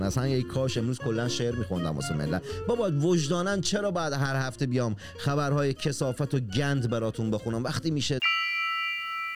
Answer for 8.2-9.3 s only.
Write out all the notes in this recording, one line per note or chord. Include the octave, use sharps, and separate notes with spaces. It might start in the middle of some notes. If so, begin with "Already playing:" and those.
E6 B6 D7 F7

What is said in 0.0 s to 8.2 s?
اصلا یک کاش امروز کلا شعر میخوندم واسه ملت. بابا وجدانن چرا بعد هر هفته بیام خبرهای کسافت و گند براتون بخونم؟ وقتی میشه